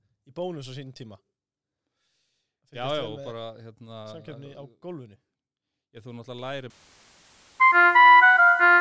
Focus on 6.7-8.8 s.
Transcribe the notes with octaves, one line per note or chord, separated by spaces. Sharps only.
C6
F4
B5
F#5
F5
F4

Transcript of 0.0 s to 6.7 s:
í bónus á sínum tíma Já, já, og bara hérna Samkjöfni á gólfinu. Ég þú náttúrulega læri